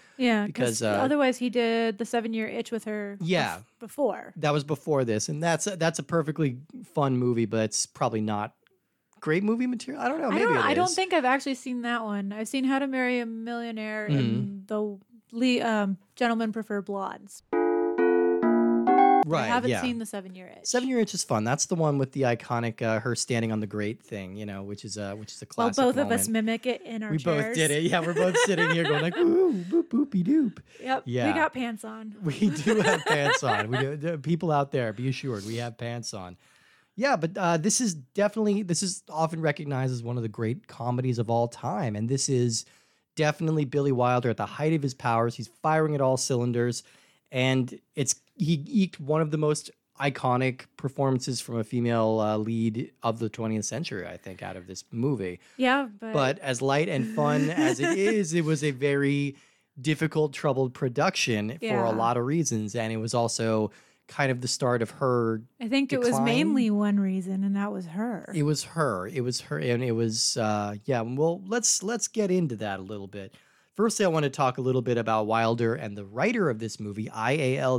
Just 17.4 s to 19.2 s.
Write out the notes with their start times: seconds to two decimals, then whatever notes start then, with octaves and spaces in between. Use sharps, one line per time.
17.53 D4 F4 A4
17.98 C4 F4 A4
18.43 A#3 D4 F4
18.87 C4 D#4 G4 F#5
18.98 G5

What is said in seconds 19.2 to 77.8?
Right, I haven't yeah. seen the seven year itch. Seven Year Itch is fun. That's the one with the iconic uh, her standing on the grate thing, you know, which is uh, which is a classic. Well, both of us mimic it in our We chairs. both did it. Yeah, we're both sitting here going like, ooh, boop, boopy doop. Yep. Yeah. We got pants on. We do have pants on. We do, people out there, be assured, we have pants on. Yeah, but uh, this is definitely this is often recognized as one of the great comedies of all time, and this is definitely Billy Wilder at the height of his powers. He's firing at all cylinders, and it's he eked one of the most iconic performances from a female uh, lead of the 20th century, I think, out of this movie. Yeah, but, But as light and fun as it is, it was a very difficult, troubled production for a lot of reasons. And it was also kind of the start of her. I think it was mainly one reason, and that was her. It was her. It was her, and it was uh, yeah. Well, let's let's get into that a little bit. Firstly, I want to talk a little bit about Wilder and the writer of this movie, I.A.L.